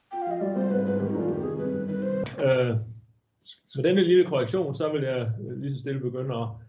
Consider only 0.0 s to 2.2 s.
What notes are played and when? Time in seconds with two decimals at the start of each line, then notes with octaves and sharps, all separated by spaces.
0.11 F4 G5
0.22 F5
0.27 F3 D#5
0.41 G3 D5
0.55 C2 C5
0.70 G#2 B4
0.85 G#2 B4
1.00 D#3 G4
1.10 D#4
1.15 F1 F4
1.28 D#3 G4
1.43 C3 G#4
1.58 G1 B4
1.73 G1
1.87 D#3 B4
2.02 C3 C5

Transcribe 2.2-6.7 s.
øh, med denne lille korrektion, så vil jeg øh, lige så stille begynde at,